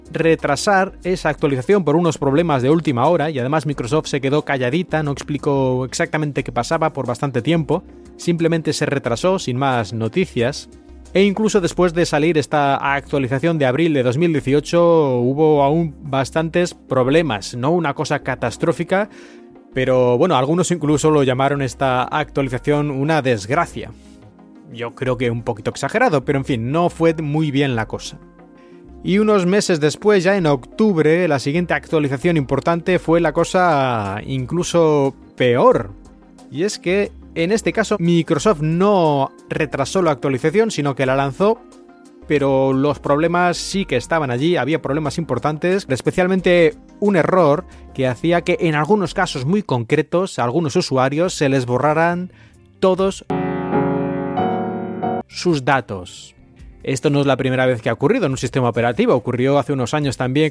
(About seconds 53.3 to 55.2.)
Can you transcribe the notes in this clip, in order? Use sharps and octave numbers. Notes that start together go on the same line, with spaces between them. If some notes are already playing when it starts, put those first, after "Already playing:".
Already playing: E2 C#3 F#3 F#5
E2 C#3 F#3
A2 F#3 A#3 F#5
A2 F#3 A#3 F#5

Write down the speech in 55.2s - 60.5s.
sus datos. Esto no es la primera vez que ha ocurrido en un sistema operativo, ocurrió hace unos años también